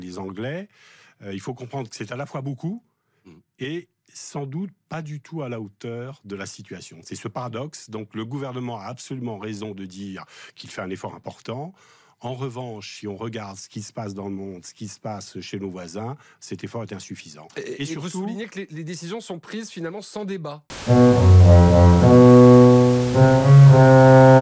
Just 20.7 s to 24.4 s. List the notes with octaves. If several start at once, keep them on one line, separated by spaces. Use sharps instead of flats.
B2
F#2
F2
F2
B2
C3
C#3
C3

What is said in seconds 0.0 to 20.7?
les Anglais, euh, il faut comprendre que c'est à la fois beaucoup et sans doute pas du tout à la hauteur de la situation. C'est ce paradoxe. Donc le gouvernement a absolument raison de dire qu'il fait un effort important. En revanche, si on regarde ce qui se passe dans le monde, ce qui se passe chez nos voisins, cet effort est insuffisant. Et, et vous soulignez que les, les décisions sont prises finalement sans débat.